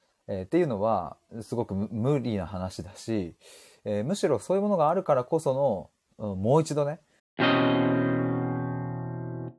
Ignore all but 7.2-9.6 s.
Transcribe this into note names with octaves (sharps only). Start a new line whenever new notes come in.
E2 B2 C4 C#4 D#5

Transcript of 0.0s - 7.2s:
えーっていうのはすごく無理な話だし、えーむしろそういうものがあるからこその、もう一度ね、